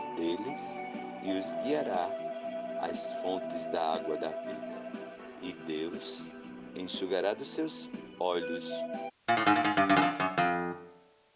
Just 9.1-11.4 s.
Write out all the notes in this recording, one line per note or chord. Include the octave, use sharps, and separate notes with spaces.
A#2
A2
G#2
A#2
G#2
G2
G2
F#2
F2
F#2
F2